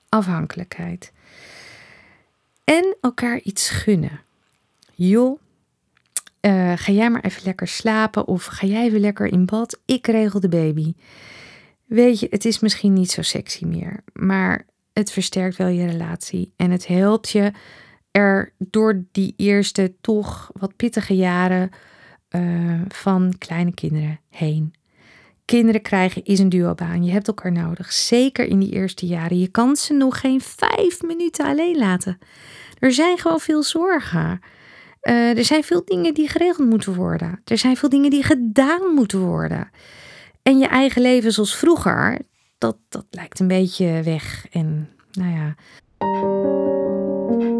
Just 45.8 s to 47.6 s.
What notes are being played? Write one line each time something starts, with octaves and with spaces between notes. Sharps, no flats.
G3 A#5
G3
C#4
C#4
G3
C#4
A#3